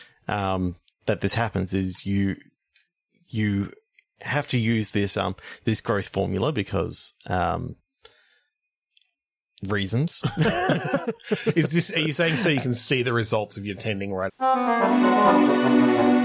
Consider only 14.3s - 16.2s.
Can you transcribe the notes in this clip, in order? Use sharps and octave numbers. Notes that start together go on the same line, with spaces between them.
C4
B3
A#3
G3 A3 B3 D4 F#4
F#3 G#3
G#3
F3 G3
C#3
C3
B2
A#2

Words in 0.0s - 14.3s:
um, that this happens is you, you have to use this, um, this growth formula because, um, reasons. Is this, are you saying so you can see the results of your tending right